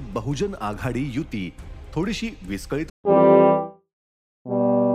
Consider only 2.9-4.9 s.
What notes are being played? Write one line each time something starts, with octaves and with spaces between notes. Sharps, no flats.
F2 E3 G3 G4
B2 G3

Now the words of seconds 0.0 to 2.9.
बहुजन आघाडी युती थोडीशी विस्कळीत